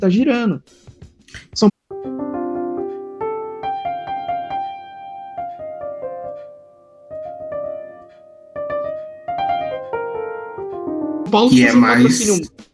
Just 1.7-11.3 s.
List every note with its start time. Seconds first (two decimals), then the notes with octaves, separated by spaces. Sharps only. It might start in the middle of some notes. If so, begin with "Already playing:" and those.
1.91 G4
2.04 C4
2.19 D4
2.34 F4
2.55 F4
2.77 G4
3.21 A4
3.63 G5
3.85 F5
4.07 G5
4.28 F5
4.50 G5
5.38 F5
5.59 D#5
5.81 D5
6.02 C5
6.24 D5
7.11 D#5
7.25 F5
7.40 D#5
7.52 D5
7.64 D#5
8.56 D5
8.70 D5
8.84 D#5
9.28 F5
9.38 G5
9.49 F5
9.61 D#5
9.71 C5
9.93 A#4
10.14 A4
10.58 G4
10.72 F4
10.87 D#4
11.01 D4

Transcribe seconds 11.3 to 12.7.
Paulo ficou é sem mais... patrocínio.